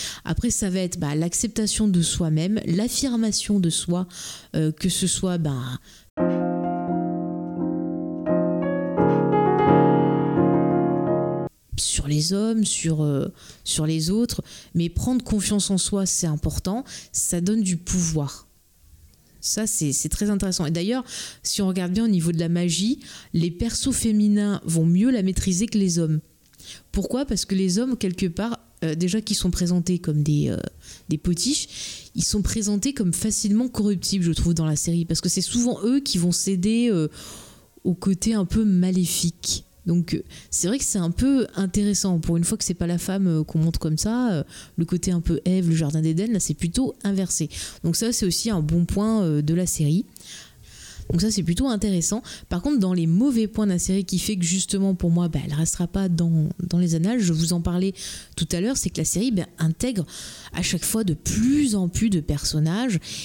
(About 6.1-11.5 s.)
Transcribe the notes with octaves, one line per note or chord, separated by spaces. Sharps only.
F3 C4 D#4 D#5
F5
F5
F3 C4 D#4 F5
F3 C4 D#4
F3 C4 D#4 D#5
C#5
C#3 F3 A#3 D#4 G#4
G#4
F#4
G#4
C#3 F3 A#3 D#4
C#3 F3 A#3 D#4 F4
D#4
F4
C#5
C#3 F3 A#3 D#4 D#5